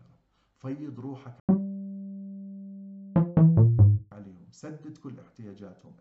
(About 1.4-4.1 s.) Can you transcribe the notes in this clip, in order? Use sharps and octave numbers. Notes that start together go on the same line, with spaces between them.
G3
F3
E3
A#2
G#2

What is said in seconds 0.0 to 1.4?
رب. فيض روحك